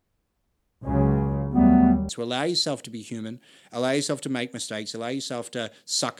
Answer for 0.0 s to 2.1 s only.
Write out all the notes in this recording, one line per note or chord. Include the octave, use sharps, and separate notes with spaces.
C#2 C#3 F#3
D#2 F#3 G3 A3 B3